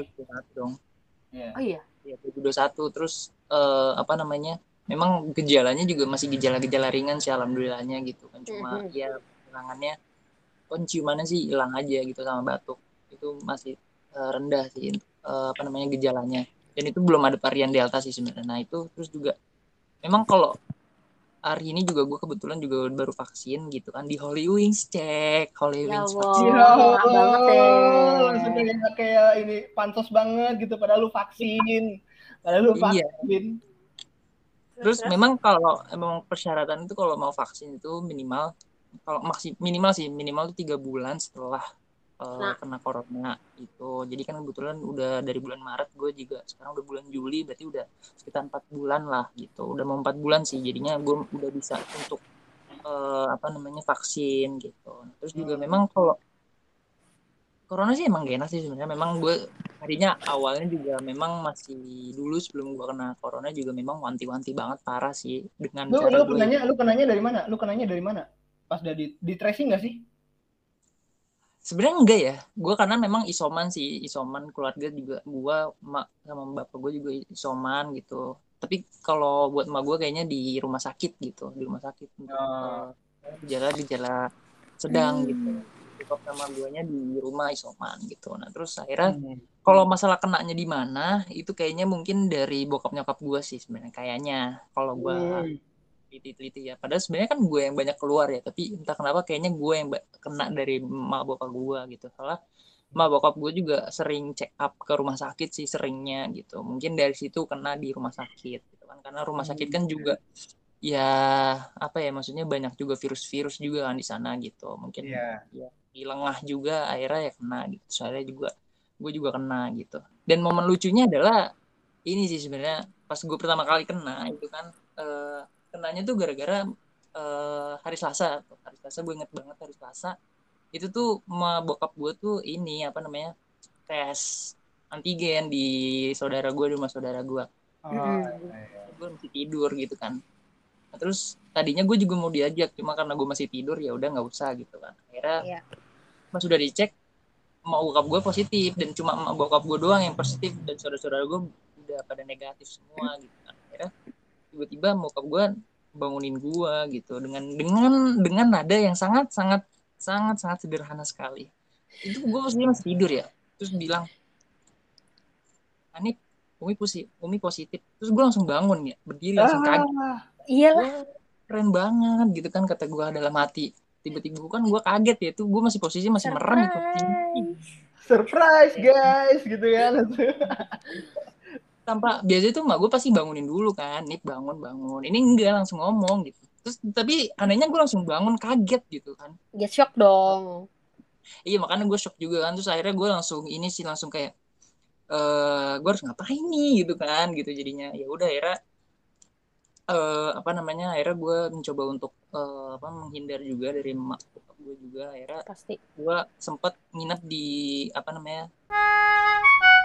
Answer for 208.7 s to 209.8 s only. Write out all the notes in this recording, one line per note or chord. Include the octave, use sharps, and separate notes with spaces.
G#4
C#6
F#5